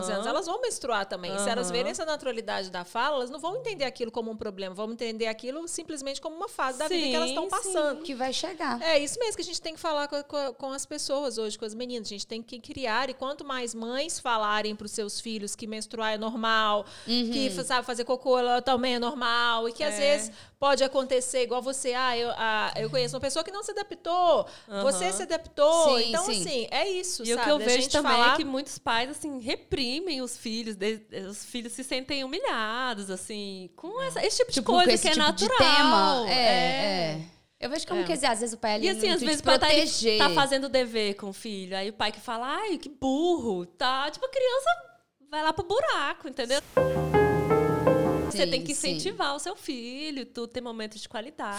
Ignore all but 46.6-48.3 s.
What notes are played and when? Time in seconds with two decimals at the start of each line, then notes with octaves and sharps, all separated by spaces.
46.77 D#2 C5
46.96 D#2
47.14 E1 G#4
47.32 D#2
47.50 D#3 A4
47.68 E1
47.87 D#3 C5
48.05 D#2